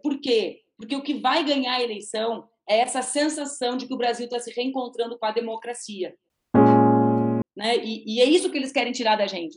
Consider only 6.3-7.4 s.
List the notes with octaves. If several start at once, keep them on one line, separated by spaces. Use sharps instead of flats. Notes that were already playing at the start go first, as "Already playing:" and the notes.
A#2 G#3 C#4 G#4